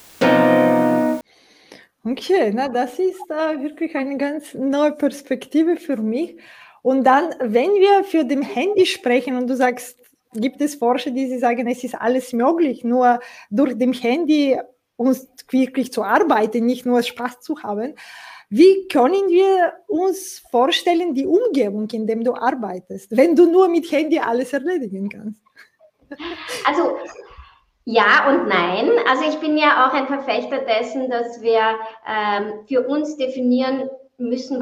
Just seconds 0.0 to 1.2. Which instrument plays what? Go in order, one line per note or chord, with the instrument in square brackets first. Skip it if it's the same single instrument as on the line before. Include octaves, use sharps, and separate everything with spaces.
[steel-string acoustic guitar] C3 F3 [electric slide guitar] B3 D#4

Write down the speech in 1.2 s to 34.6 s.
Okay, na, das ist äh, wirklich eine ganz neue Perspektive für mich. Und dann, wenn wir für dem Handy sprechen und du sagst, gibt es Forscher, die sagen, es ist alles möglich, nur durch dem Handy uns wirklich zu arbeiten, nicht nur Spaß zu haben. Wie können wir uns vorstellen, die Umgebung, in der du arbeitest, wenn du nur mit Handy alles erledigen kannst? Also ja und nein. Also ich bin ja auch ein Verfechter dessen, dass wir ähm, für uns definieren, müssen,